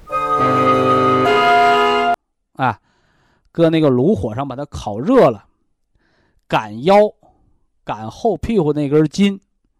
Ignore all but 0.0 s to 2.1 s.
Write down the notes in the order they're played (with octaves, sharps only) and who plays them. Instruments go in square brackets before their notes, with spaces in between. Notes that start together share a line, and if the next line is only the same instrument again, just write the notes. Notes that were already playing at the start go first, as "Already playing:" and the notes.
[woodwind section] D3 C5 D#6
[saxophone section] G#2 C3
[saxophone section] B3 F4 G#4 [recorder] F5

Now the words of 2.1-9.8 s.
啊，搁那个炉火上把它烤热了，擀腰，擀后屁股那根筋，